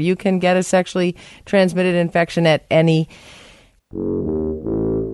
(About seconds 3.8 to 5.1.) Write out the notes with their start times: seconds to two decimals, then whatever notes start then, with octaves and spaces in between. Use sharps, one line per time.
3.93 F#1
4.23 D#2
4.63 A1